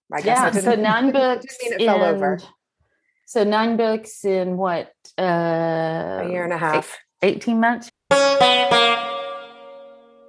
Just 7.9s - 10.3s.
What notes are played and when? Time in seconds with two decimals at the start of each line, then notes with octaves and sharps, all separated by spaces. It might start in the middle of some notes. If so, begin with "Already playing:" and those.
8.11 C#4
8.41 B3
8.71 A#3